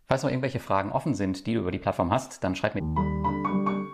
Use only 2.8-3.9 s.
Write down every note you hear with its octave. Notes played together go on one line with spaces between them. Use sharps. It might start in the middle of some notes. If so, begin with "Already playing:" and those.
Already playing: D#2
G3 B5
D3 B5
C#6
G3
C#6